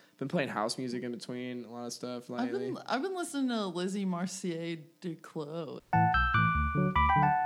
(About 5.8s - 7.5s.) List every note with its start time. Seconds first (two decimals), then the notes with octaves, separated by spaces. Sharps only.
5.93 A2 E3 F#5 A5
6.14 B1 E6 G6
6.34 A2 E3 D6 F#6
6.55 D2
6.75 D3 F#3
6.96 D2 B5 D6
7.09 G5 B5
7.16 D3 F#3
7.23 F#5 A5